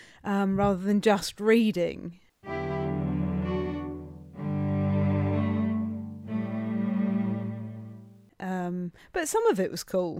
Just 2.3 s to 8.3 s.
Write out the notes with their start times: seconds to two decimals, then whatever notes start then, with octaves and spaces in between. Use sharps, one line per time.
2.46 E2 D3 F#3 E4 G4
3.42 D4 F#4
4.37 G2 D3 G3
5.33 A3
6.27 A2 G3 A3